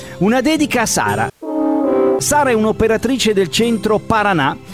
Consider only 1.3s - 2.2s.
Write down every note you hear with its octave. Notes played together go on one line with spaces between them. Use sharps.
C#4 D#4 A4
A2 B3 C4 D4 E4 G4